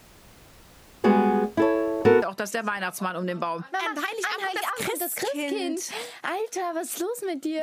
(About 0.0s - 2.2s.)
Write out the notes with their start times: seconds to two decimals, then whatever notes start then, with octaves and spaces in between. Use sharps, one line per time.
1.04 G3 G#3 B3 F#4 G#4 B4
1.57 E4 A4 C#5
2.05 B3 F#4 A4 A#4